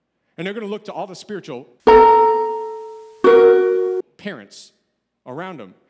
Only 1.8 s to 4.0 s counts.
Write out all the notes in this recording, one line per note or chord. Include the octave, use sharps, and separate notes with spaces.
A4 A#5
F#4 A#4